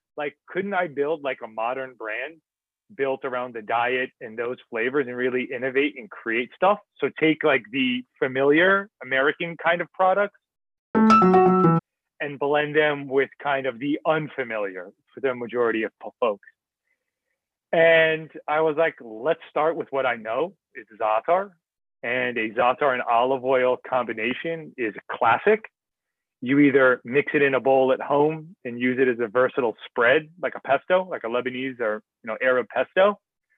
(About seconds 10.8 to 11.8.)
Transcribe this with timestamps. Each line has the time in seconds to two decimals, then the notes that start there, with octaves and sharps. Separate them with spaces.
10.95 A3
11.10 E6
11.22 F#3
11.33 F#4
11.46 F#3
11.64 E3